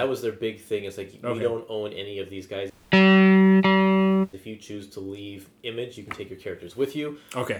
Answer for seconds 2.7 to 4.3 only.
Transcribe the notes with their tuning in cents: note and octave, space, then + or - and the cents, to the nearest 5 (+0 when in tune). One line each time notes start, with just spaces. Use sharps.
G3 -45
G3 -40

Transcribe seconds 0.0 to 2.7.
That was their big thing. It's like we Okay. don't own any of these guys.